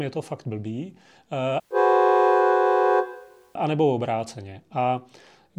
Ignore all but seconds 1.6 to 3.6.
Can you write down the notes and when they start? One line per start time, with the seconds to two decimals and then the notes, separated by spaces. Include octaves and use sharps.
1.73 F#4 G#4 B4 C5